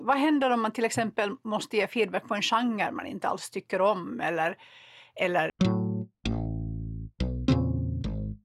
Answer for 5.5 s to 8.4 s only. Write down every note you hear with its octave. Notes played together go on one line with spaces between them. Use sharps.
A2 F#3
A1
B1
E2 A#2 C#3 C4
G#1